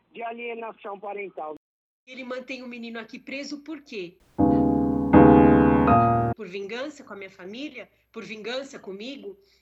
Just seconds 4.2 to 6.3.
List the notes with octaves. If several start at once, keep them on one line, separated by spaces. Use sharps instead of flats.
D#2 C#3 G#3 B3
D#2 C#3 G#3 B3
A#2 A#3 D#6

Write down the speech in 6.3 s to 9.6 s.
Por vingança com a minha família? Por vingança comigo?